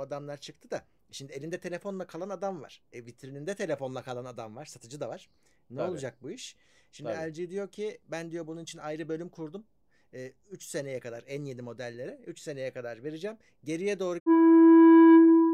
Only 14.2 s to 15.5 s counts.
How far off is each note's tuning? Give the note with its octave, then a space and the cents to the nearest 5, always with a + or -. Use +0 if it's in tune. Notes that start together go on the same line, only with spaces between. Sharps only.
E4 -5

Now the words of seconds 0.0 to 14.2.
adamlar çıktı da şimdi elinde telefonla kalan adam var. E, vitrininde telefonla kalan adam var. Satıcı da var. Ne Tabii. olacak bu iş? Şimdi Tabii. LG diyor ki ben diyor bunun için ayrı bölüm kurdum. 3 seneye kadar en yeni modellere 3 seneye kadar vereceğim. Geriye doğru